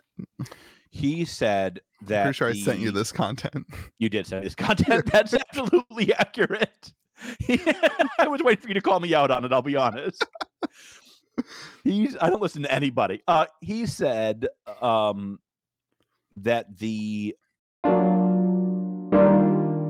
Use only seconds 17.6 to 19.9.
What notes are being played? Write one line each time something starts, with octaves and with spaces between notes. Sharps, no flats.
F#3 A#3 D4 F4
D#3 G3 A#3 D4 F4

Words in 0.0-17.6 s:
he said that. pretty sure I sent you this content. You did send this content. That's absolutely accurate. I was waiting for you to call me out on it. I'll be honest. He's. I don't listen to anybody. Uh, he said um, that the